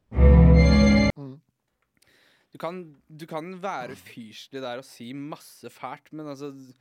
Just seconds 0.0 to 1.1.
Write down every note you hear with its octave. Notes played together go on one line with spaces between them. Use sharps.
C#2 B2 E3
G#1 C#2 C#4 D5 C7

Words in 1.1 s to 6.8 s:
Mm. Du kan, du kan være ufyselig der og si masse fælt, men altså,